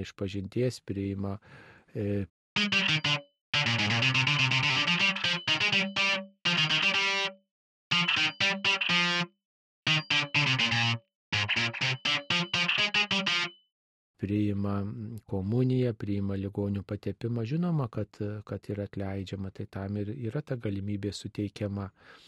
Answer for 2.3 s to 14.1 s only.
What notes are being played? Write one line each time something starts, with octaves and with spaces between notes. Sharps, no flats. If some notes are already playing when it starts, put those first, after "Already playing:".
G#3
G3
D#3
D3
D3
A#2
G#2
A#2
C3
C3
D3
C3
C3
D3
C3
D3
F3
G3
F3
D#3
G#3
G3
G3
F3
D#3
D#3
G3
G3
F3
D#3
G3
G3
F3
D#3
D3
D3
C3
A#2
A#2
G#2
A#2
C3
D3
F3
F3
G#3
G#3
G3
F3